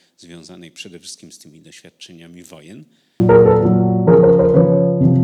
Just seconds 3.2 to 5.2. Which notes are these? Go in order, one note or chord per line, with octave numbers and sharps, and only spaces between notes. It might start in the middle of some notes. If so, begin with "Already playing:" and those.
Already playing: A#2 F#3
G#4 A#4
A4 B4
A#2 F#3
C#3 F3 G#4 A#4
A#4 C5
A#4 C5
C#3 F3 B4 C#5
C3 F3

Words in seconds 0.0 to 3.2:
związanej przede wszystkim z tymi doświadczeniami wojen,